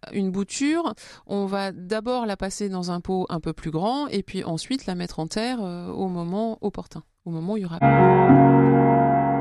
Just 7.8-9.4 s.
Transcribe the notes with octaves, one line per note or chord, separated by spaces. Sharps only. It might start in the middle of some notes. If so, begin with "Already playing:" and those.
Already playing: C#2 C#3 A#3
F#3
C#3